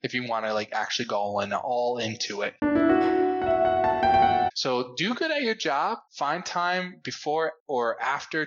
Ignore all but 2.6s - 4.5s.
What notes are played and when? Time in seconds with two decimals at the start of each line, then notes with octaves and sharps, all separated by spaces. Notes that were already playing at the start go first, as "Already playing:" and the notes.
2.62 D4
2.75 E4
2.89 F#4
3.42 F#5
3.46 E5
3.65 F#5
3.84 A5
4.03 G5
4.14 G5
4.22 F#5